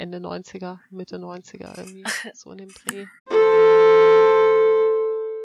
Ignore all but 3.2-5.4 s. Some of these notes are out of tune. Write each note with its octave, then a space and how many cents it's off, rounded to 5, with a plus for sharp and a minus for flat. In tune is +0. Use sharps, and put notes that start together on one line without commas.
A4 +0 C5 +0